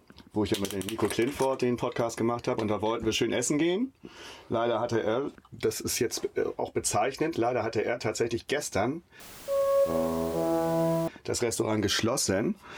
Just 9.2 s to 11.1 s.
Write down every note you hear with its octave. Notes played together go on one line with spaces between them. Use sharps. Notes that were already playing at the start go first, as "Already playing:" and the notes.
C#5
E2
E3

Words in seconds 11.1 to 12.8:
das Restaurant geschlossen,